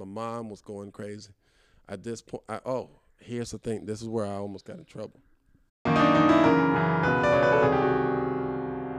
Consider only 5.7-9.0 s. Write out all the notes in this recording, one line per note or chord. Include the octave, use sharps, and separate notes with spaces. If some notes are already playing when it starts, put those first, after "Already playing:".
F#2 D#3 A#3
D#4
D4
F#2 D#3 D#4
E4
F#2 C#3 E3 A#4
F#2 C#3 E3
C#2 B2 B4
D5
C#2 B2 C#5
B4
A4
C2 C3 D#3 G#4
G4
F#4